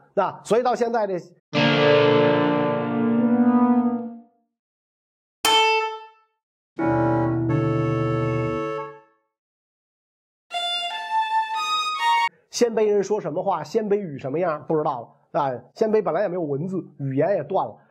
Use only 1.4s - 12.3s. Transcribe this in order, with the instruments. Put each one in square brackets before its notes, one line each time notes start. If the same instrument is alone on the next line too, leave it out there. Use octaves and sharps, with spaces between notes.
[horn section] D3 [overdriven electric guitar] A#3 D4
[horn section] B3
[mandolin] A4
[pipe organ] D#2 B2 [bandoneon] D3 G3 C#4 [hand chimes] E4
[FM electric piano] D3 [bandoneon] A4 C#5
[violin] F5
A5
D#6
A#5 C#6